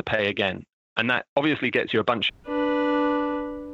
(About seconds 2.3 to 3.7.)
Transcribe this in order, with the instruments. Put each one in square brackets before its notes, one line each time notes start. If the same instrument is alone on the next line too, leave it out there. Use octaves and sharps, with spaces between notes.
[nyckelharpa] D4 B4